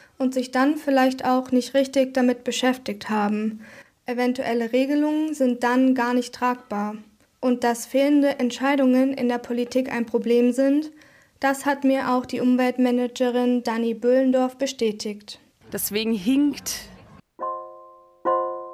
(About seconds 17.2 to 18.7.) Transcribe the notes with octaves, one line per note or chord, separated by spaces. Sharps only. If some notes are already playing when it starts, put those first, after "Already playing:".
F4 C5 D#5 F#5 C6
F4 C5 D#5 F#5 C6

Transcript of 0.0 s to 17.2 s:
und sich dann vielleicht auch nicht richtig damit beschäftigt haben. Eventuelle Regelungen sind dann gar nicht tragbar. Und dass fehlende Entscheidungen in der Politik ein Problem sind, das hat mir auch die Umweltmanagerin Dani Böhlendorf bestätigt. Deswegen hinkt